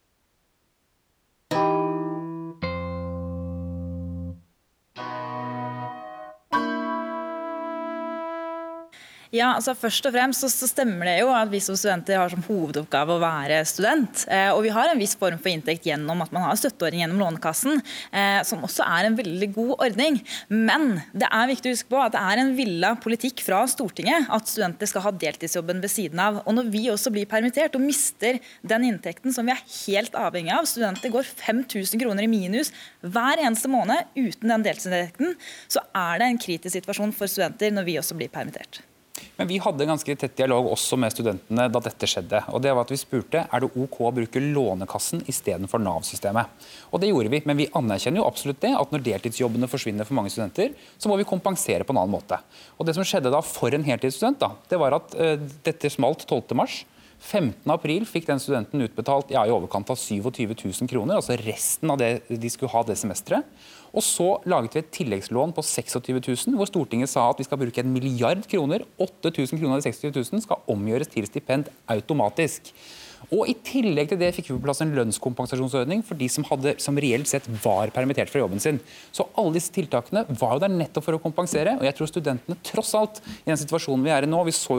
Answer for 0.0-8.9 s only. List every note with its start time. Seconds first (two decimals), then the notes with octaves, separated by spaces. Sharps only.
1.51 E3 D#4 G4
2.63 F2 C5
4.97 B2 D#3 F3 B3 F#4 D#5
6.53 A#3 D4 E4 B5 C#6 G6